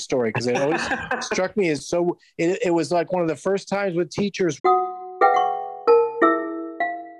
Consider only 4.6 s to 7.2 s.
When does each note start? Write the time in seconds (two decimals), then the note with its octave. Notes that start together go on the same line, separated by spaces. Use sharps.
4.64 F#4 F#5 D#6
5.21 G#4 B4 E5 F#5 G5
5.34 F#5 C#6
5.87 A#4 A5
6.22 E4 G#4 E5 E6
6.80 F5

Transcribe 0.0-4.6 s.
story because it always struck me as so. It, it was like one of the first times with teachers